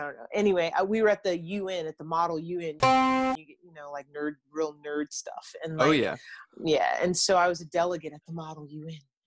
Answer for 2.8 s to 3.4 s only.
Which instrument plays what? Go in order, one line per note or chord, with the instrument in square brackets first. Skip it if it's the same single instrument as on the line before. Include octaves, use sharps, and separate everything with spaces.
[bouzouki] C4